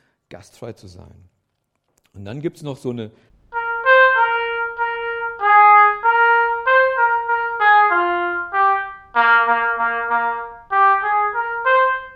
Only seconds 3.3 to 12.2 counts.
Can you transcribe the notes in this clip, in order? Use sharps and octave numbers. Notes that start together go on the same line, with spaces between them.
A#4
C5
A#4
A#4
G#4
A#4
C5
A#4
A#4
G#4
F4
G4
A#3
A#3
A#3
A#3
G4
G#4
A#4
C5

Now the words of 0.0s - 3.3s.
gastfrei zu sein. Und dann gibt es noch so eine